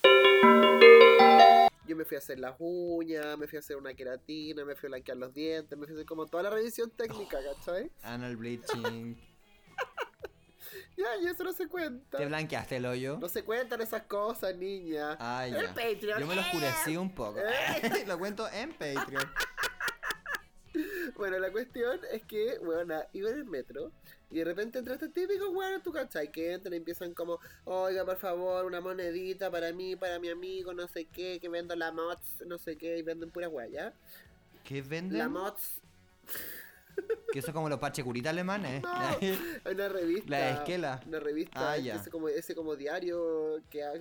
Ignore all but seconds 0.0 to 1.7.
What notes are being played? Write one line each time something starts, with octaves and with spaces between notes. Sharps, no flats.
G4 C5
G4
A#3
G4
G4 A#4
G4 C5
A#3 G5
G5
G4 F5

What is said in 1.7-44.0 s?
yo me fui a hacer las uñas, me fui a hacer una queratina, me fui a blanquear los dientes, me fui a hacer como toda la revisión técnica, ¿cachai? anal bleaching, Ya, y eso no se cuenta. ¿te blanqueaste el hoyo? No se cuentan esas cosas, niña. Ay, El ya. Patreon. Yo me lo ¡eh! oscurecí un poco. lo cuento en Patreon. Bueno, la cuestión es que, bueno, iba en el metro y de repente entra este típico weón, tú cachai, que entran y empiezan como, oiga, por favor, una monedita para mí, para mi amigo, no sé qué, que vendo la mods, no sé qué, y venden pura weá, ¿ya? ¿Qué venden? La mods, Que eso es como los parches curitas alemanes. no, una revista. La esquela. Una revista, Ah, ya. ese como, ese como diario que.